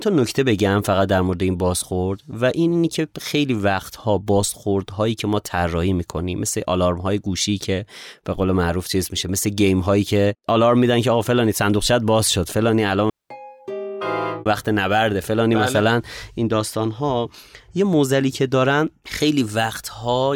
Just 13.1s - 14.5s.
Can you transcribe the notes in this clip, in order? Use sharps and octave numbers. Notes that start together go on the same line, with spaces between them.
C5 G#5
G#3 G4
A2 E3 D#4 F#4 C5 D#5 F5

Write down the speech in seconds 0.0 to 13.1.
تا نکته بگم فقط در مورد این بازخورد و این اینی که خیلی وقتها بازخورد هایی که ما طراحی می‌کنیم مثل آلارم های گوشی که به قول معروف چیز میشه مثل game هایی که آلارم میدن که آقا فلانی صندوق باز شد فلانی الان